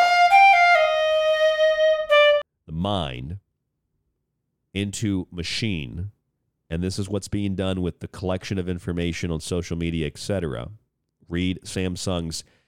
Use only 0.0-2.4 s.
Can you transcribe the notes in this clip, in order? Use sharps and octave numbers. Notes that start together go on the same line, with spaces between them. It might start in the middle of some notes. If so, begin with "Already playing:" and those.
Already playing: F5
G5
F5
D#5
D5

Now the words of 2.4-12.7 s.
the mind into machine, and this is what's being done with the collection of information on social media, etc. Read Samsung's